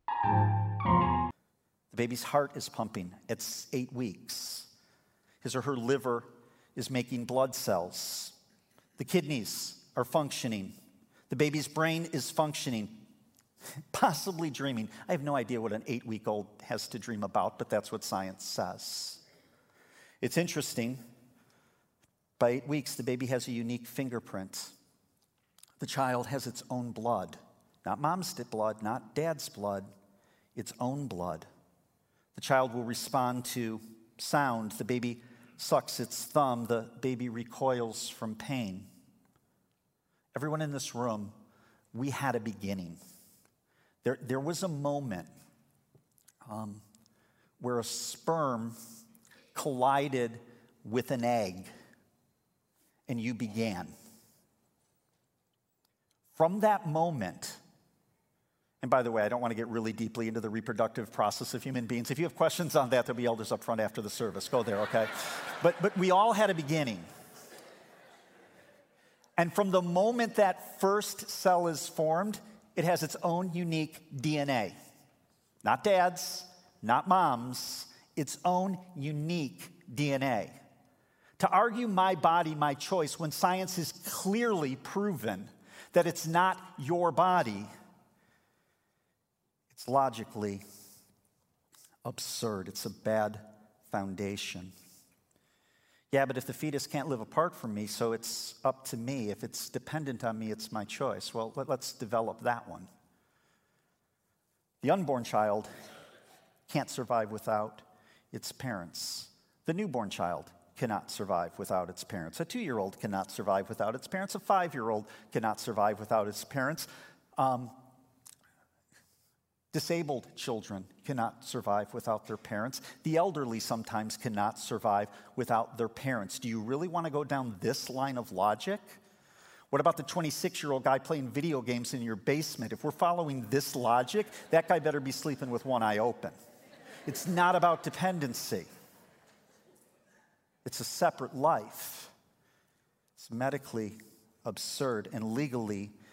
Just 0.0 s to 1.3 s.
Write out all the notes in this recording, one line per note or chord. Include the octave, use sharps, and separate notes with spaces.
G#5 A#5
G#2 F3 G5 A5
C#6
E2 C3 F3 A#5 C6
G#5 A#5